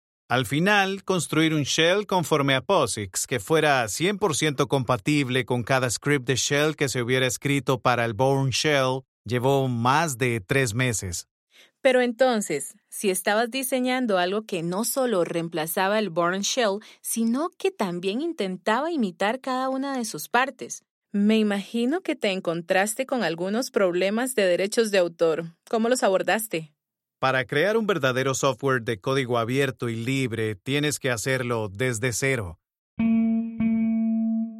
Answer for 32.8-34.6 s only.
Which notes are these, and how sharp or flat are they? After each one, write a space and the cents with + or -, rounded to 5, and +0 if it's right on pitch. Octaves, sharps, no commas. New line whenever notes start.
A3 +45
A3 +35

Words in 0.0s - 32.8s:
Al final, construir un shell conforme a POSIX que fuera 100% compatible con cada script de shell que se hubiera escrito para el Bourne Shell llevó más de tres meses. Pero entonces, si estabas diseñando algo que no solo reemplazaba el Bourne Shell, sino que también intentaba imitar cada una de sus partes, me imagino que te encontraste con algunos problemas de derechos de autor. ¿Cómo los abordaste? Para crear un verdadero software de código abierto y libre, tienes que hacerlo desde cero.